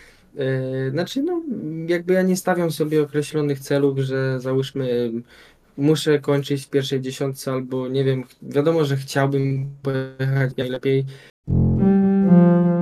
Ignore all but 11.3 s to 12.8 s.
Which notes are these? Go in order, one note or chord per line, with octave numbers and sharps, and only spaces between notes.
F1
G3
F3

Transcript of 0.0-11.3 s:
Yy, znaczy, no, jakby ja nie stawiam sobie określonych celów, że załóżmy muszę kończyć w pierwszej dziesiątce albo nie wiem, wiadomo, że chciałbym pojechać najlepiej,